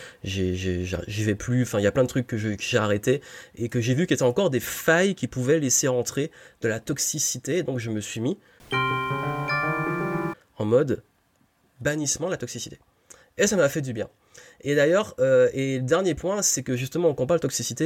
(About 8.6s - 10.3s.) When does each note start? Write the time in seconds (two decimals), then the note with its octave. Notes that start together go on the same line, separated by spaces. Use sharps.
8.71 C3 C6 F6 A#6 D7 G7
8.91 C3
9.10 C#3
9.23 D3
9.48 D3 D6 F6 A6 D7
9.63 D#3
9.68 E3
9.86 F3
10.00 G3
10.12 E3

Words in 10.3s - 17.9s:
en mode bannissement de la toxicité. Et ça m'a fait du bien. Et d'ailleurs, euh, et le dernier point, c'est que justement, quand on parle de toxicité,